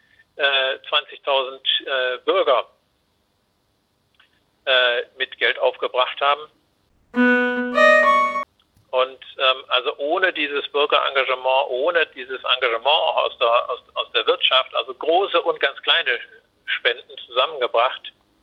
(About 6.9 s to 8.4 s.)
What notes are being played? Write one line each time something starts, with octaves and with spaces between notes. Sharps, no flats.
B3
D5 D#5
C#6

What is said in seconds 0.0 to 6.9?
äh, 20.000 äh, Bürger äh, mit Geld aufgebracht haben.